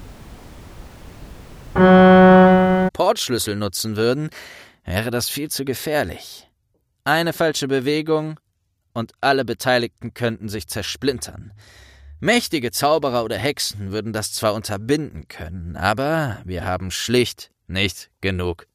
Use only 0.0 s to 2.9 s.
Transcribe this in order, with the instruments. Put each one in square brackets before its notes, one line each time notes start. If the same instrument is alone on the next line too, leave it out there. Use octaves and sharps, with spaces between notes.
[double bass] F#3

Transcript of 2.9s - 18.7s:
Portschlüssel nutzen würden, wäre das viel zu gefährlich. Eine falsche Bewegung und alle Beteiligten könnten sich zersplintern. Mächtige Zauberer oder Hexen würden das zwar unterbinden können, aber wir haben schlicht nicht genug